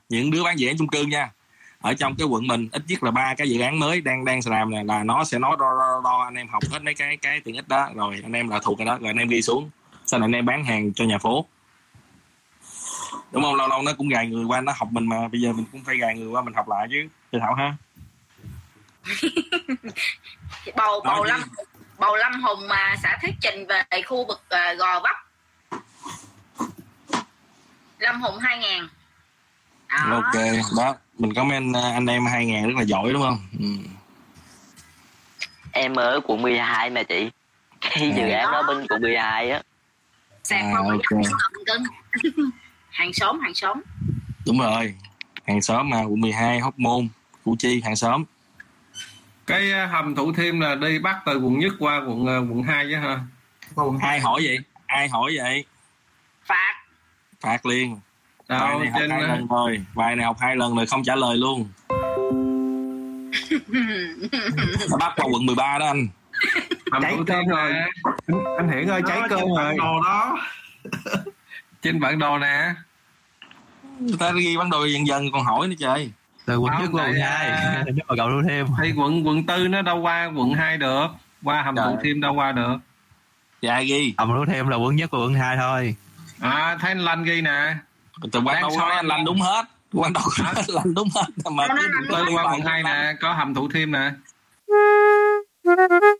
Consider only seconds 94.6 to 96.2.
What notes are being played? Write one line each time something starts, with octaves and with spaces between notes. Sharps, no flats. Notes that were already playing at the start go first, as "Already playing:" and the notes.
G#4
F4
F#4
F4
G#4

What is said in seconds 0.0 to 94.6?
Những đứa bán dự án chung cư nha. Ở trong cái quận mình ít nhất là ba cái dự án mới đang đang làm này là nó sẽ nói đo, đo, đo anh em học hết mấy cái cái tiện ích đó. Rồi anh em là thuộc cái đó rồi anh em ghi xuống. Sau này anh em bán hàng cho nhà phố. Đúng không? Lâu lâu nó cũng gài người qua nó học mình mà. Bây giờ mình cũng phải gài người qua mình học lại chứ. Chị thảo ha bầu bầu Đó, lâm bầu lâm hùng mà xã thuyết trình về khu vực ờ, gò vấp. Lâm hùng 2000 ok đó mình comment uh, anh em hai ngàn rất là giỏi đúng không? Ừ. em ở quận 12 mà chị. Cái dự án đó bên quận 12 á. Sạc À, okay. hàng xóm hàng xóm. Đúng rồi. Hàng xóm mà quận 12 hóc môn củ chi hàng xóm cái ờ, hầm thủ thiêm là đi bắt từ quận nhất qua quận ờ, quận 2 chứ ha ai hỏi vậy? Ai hỏi vậy? Phạt. Phạt liền. Đâu, bài này học trên, hai ờ, lần rồi. Bài này học hai lần rồi không trả lời luôn. Nó bắt qua quận 13 đó anh. Hầm thủ thiêm rồi. Anh, anh hiển ơi cháy trên rồi. bản đồ đó. Trên bản đồ nè. Người ta ghi bản đồ dần dần còn hỏi nữa trời từ quận nhất quận hai. à, cầu thủ thêm. thì quận quận tư nó đâu qua quận 2 được. Qua hầm thủ thiêm đâu qua được. Dạ ghi? Hầm thủ thêm là quận nhất và quận hai thôi. À thấy anh lanh ghi nè. Từ Đang đâu soi nói anh lành đúng hết. Quan đâu lành đúng hết. Mà quận tư qua quận 2 nè có hầm thủ thiêm nè.